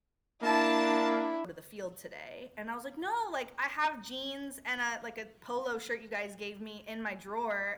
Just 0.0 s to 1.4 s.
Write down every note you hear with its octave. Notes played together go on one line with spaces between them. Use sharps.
A#3 D4 E4 A5